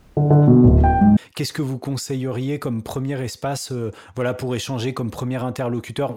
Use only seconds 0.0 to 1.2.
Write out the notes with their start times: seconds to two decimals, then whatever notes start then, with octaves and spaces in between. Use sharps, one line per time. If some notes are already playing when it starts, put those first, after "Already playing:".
0.17 D3
0.30 D3
0.47 B2
0.64 D1
0.84 G5
1.01 G#2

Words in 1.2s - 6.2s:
qu'est-ce que vous conseilleriez comme premier espace, euh, voilà, pour échanger comme premier interlocuteur?